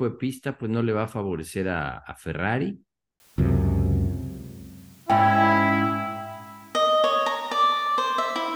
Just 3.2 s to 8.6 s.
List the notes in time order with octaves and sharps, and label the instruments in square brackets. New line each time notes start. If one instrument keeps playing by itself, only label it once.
[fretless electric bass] C#2 F#2 C3
[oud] G#2 C#4 [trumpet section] E4 [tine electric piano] G5
[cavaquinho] D#5
C#5
A#5
D5
C5
E5
E4